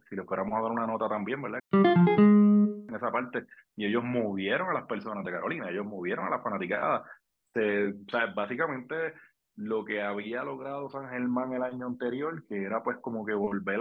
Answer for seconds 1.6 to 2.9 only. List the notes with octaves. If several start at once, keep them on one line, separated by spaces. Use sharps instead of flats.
G3
F4
F3
G#4
G#3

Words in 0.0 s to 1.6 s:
Si le fuéramos a dar una nota también, ¿verdad?